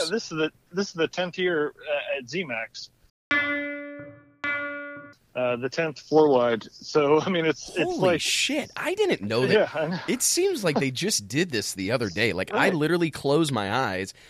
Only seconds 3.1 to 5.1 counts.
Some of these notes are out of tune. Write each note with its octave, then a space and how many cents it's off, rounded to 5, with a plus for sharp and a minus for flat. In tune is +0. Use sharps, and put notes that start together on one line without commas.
D4 -35
D4 -40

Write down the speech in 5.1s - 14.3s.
uh, the tenth four wide. So I mean, it's Holy it's like shit. I didn't know that. Yeah, it seems like they just did this the other day. Like right. I literally close my eyes